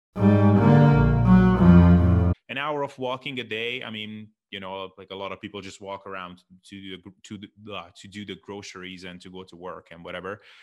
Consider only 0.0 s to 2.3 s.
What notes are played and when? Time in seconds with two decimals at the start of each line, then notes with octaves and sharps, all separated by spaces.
0.16 G#2 G3
0.59 D3 A#3
0.94 A#1
1.26 F#3
1.57 F2 F3
1.96 F2 A2